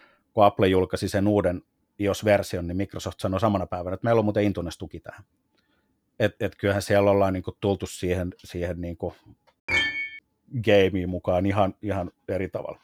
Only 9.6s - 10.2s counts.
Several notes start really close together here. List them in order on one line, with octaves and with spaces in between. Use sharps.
D7 C#7 A6 G7